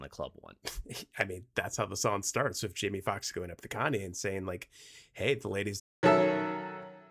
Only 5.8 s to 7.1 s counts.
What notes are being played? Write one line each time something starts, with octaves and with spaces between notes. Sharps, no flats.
D#3 F#3 C#4 A4 E5 E6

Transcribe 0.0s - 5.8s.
the club want. I mean, that's how the song starts with Jamie Foxx going up to Kanye and saying, like, hey, the ladies